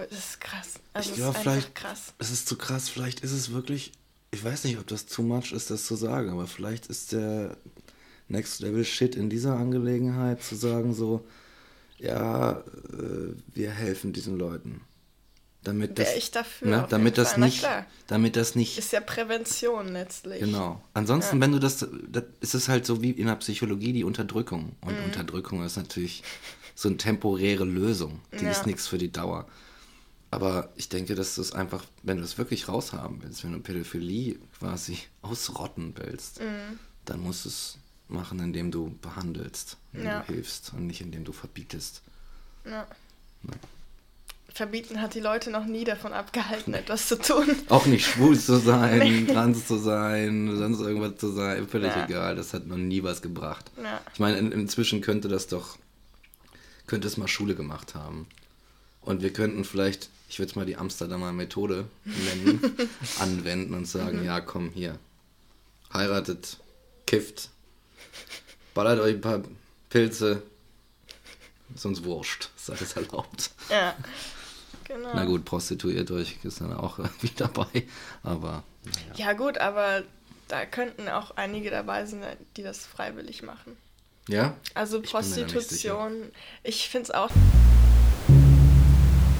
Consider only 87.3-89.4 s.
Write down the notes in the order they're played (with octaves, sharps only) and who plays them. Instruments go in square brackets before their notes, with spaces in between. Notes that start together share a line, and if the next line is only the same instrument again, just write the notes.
[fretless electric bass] F#1
A#1
[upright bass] C2 F2 [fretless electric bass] C#3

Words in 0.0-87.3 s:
ich. Das ist krass. Also ich glaube, vielleicht, krass. Es ist zu krass, vielleicht ist es wirklich, ich weiß nicht, ob das too much ist, das zu sagen, aber vielleicht ist der Next Level Shit in dieser Angelegenheit zu sagen, so, ja, äh, wir helfen diesen Leuten. Damit das, ich dafür. Ne, damit das nicht, damit das nicht. Ist ja Prävention letztlich. Genau. Ansonsten, ja. wenn du das, das ist es halt so wie in der Psychologie die Unterdrückung. Und mhm. Unterdrückung ist natürlich so eine temporäre Lösung. Die ja. ist nichts für die Dauer. Aber ich denke, dass du es einfach, wenn du es wirklich raushaben willst, wenn du Pädophilie quasi ausrotten willst, mhm. dann musst du es machen, indem du behandelst, indem ja. du hilfst und nicht indem du verbietest. Ja. ja. Verbieten hat die Leute noch nie davon abgehalten, etwas zu tun. Auch nicht schwul zu sein, nee. trans zu sein, sonst irgendwas zu sein, völlig ja. egal. Das hat noch nie was gebracht. Ich meine, in, inzwischen könnte das doch, könnte es mal Schule gemacht haben. Und wir könnten vielleicht, ich würde es mal die Amsterdamer Methode nennen, anwenden und sagen, mhm. ja komm, hier, heiratet, kifft, ballert euch ein paar Pilze, ist uns wurscht, ist alles erlaubt. Ja, genau. Na gut, prostituiert euch ist dann auch irgendwie dabei, aber. Naja. Ja, gut, aber da könnten auch einige dabei sein, die das freiwillig machen. Ja? Also Prostitution, ich finde es auch